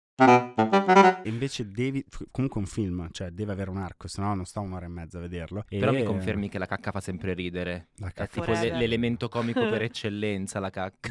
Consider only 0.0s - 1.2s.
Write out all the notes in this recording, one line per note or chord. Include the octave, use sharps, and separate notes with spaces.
C3
B2
A2
G3
F#3
G3
F#3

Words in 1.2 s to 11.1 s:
Invece devi, comunque un film, cioè deve avere un arco, se no non sta un'ora e mezza a vederlo. Però E- mi confermi che la cacca fa sempre ridere. La È cacca. tipo Forever. l'e- l'elemento comico per eccellenza, la cacca.